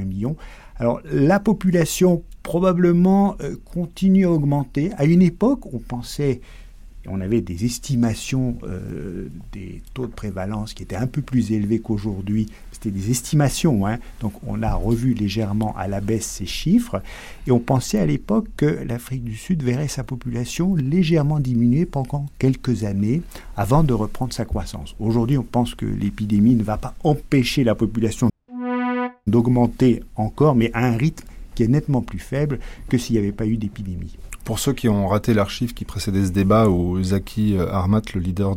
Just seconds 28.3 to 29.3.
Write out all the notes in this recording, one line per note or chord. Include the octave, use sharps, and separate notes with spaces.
B3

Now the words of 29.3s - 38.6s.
d'augmenter encore, mais à un rythme qui est nettement plus faible que s'il n'y avait pas eu d'épidémie. Pour ceux qui ont raté l'archive qui précédait ce débat, où Zaki euh, Armat, le leader